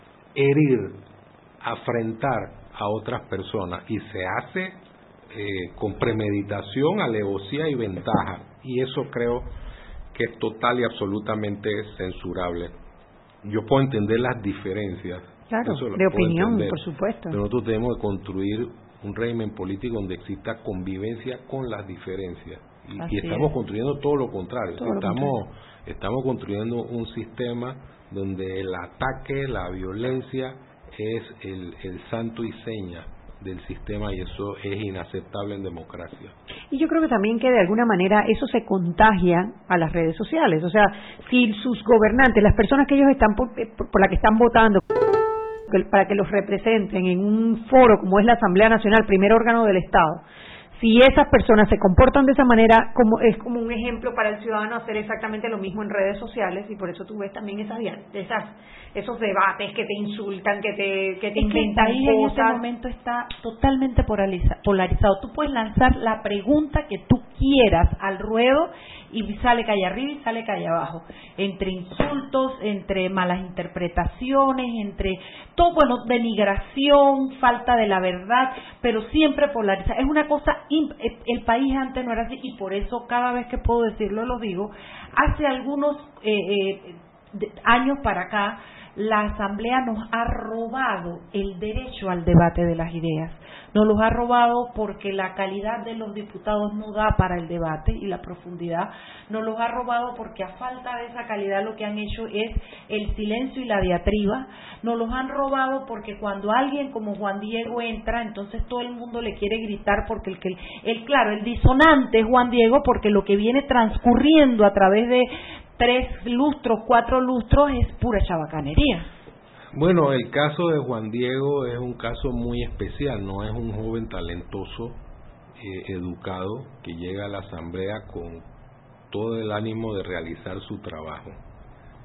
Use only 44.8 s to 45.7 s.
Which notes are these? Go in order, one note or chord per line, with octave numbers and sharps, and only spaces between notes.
A4
B4
A4
G4
A4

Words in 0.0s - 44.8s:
herir, afrentar a otras personas y se hace eh, con premeditación, alevosía y ventaja y eso creo que es total y absolutamente censurable. Yo puedo entender las diferencias. Claro, de opinión, entender, por supuesto. Pero nosotros tenemos que construir un régimen político donde exista convivencia con las diferencias. Y, y estamos es. construyendo todo lo contrario. Todo lo estamos, estamos construyendo un sistema donde el ataque, la violencia es el, el santo y seña del sistema y eso es inaceptable en democracia. Y yo creo que también que de alguna manera eso se contagia a las redes sociales. O sea, si sus gobernantes, las personas que ellos están por, eh, por- la que están votando,